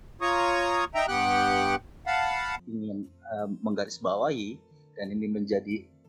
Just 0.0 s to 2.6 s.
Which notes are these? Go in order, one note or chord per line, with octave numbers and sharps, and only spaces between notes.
F4 C#5 A#5 C#6 D#6
D#4 E5 G5 A#5
G2 B3 G4 F#5 G5 F#6
F5 F#5 A5 B5